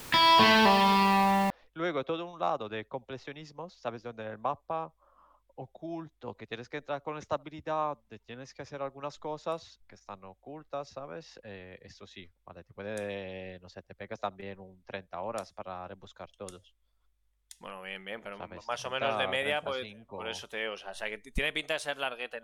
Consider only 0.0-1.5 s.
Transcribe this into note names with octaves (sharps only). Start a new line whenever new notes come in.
E4
A3
G3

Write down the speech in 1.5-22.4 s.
Luego todo un lado de completionismos, sabes dónde el mapa oculto, que tienes que entrar con estabilidad, tienes que hacer algunas cosas que están ocultas, ¿sabes? Eh, esto sí, vale, te puede, no sé, te pegas también un 30 horas para rebuscar todos. Bueno, bien, bien, pero más o menos de 30, media, pues 35. por eso te digo, o sea, o sea, que tiene pinta de ser largueta en